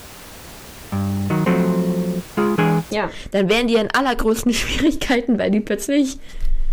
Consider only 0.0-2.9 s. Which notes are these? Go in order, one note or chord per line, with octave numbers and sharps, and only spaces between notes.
G2
D#3 F#3
F3 F#3 A3 C4
G#3 F4 G#4
E3 G#3 D4 G#4 G#5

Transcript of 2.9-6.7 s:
Ja. Dann wären die in allergrößten Schwierigkeiten, weil die plötzlich